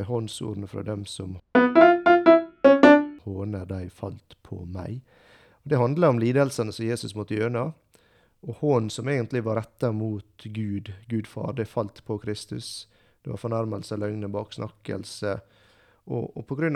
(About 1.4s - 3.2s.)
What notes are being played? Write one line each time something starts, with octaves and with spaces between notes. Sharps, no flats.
B3
E4
F4
F4
E4
C#4
D4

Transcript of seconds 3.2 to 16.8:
håner de falt på meg'. Og Det handler om lidelsene som Jesus måtte gjennom. Og hån som egentlig var retta mot Gud, Gud far, det falt på Kristus. Det var fornærmelse, løgne, baksnakkelse. Og, og på grunn